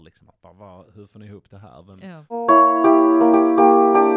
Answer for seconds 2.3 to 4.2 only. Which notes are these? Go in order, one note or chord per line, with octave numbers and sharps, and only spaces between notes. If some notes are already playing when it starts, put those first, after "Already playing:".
Already playing: A#3
E4 C#5
E4 G4
A#3
G4
A#3 G4
D4 G4